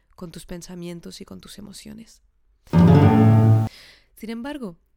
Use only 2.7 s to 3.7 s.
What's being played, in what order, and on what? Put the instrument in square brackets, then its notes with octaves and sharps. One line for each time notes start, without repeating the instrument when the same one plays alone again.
[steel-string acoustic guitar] E2
G2
C#3
D3
A2